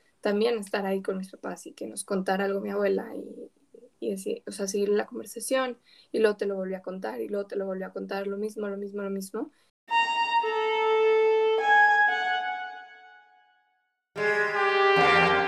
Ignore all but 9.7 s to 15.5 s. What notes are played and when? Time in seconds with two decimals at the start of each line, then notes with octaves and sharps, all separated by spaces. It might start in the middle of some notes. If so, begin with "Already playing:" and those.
9.90 A#5
10.43 A4
11.60 G#5
12.09 F#5
14.16 G3 G#3
14.56 G4
14.96 E2 A#3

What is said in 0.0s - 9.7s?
también estar ahí con mis papás y que nos contara algo mi abuela y, y decir, o sea, seguir la conversación y luego te lo volví a contar y luego te lo volví a contar lo mismo, lo mismo, lo mismo.